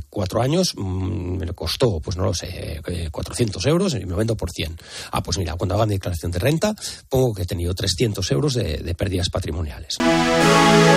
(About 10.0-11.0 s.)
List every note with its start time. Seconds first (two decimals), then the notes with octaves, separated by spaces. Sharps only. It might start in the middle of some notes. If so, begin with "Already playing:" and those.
Already playing: E3 B3 E4
10.40 E3 A3 C#4 G#4